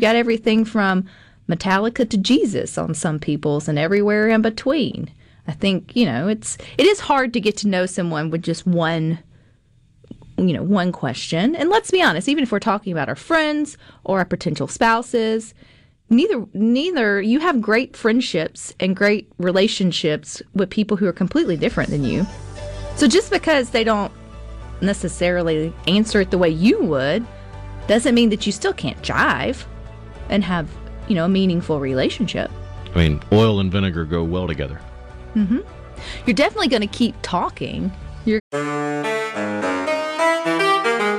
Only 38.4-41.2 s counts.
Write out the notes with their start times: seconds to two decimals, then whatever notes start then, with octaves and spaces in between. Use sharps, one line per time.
38.53 D3
39.03 A3
39.34 G#2
39.61 F#2
39.86 D#4
40.19 E4
40.45 E3
40.59 G4
40.84 A#3
40.99 G#3